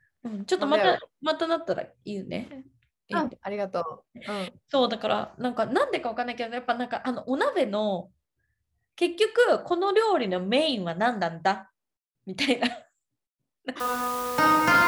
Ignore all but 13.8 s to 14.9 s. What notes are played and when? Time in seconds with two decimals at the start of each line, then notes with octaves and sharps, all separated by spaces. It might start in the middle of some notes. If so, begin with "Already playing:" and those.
Already playing: B3
14.38 D#4
14.67 F4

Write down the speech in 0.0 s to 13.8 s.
うん、ちょっとまたまたなったら言うね。う。うん、ありがとう。うん。そうだからなんかなんでかわかんないけどやっぱなんかあのお鍋の結局この料理のメインは何なんだ？みたいな。